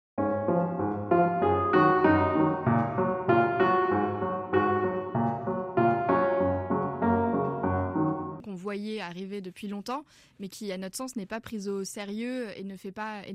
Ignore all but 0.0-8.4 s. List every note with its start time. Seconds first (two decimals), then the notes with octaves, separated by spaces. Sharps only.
0.18 G#2 C#4
0.48 F3
0.79 G#2
1.11 F3 F4
1.41 F#2 G#4
1.73 D#3 F#3 F#4
2.04 F#2 D#4
2.35 D#3 F#3
2.66 A#2
2.98 F#3
3.28 A#2 F4
3.60 F#3 F#4
3.91 G#2
4.22 F#3
4.53 G#2 F#4
4.84 F#3
5.15 A#2
5.47 F#3
5.77 A#2 F4
6.09 F#3 C#4
6.40 F#2
6.70 C#3 F#3
7.01 F#2 A#3
7.33 C#3 F#3
7.63 F#2
7.95 D#3 F#3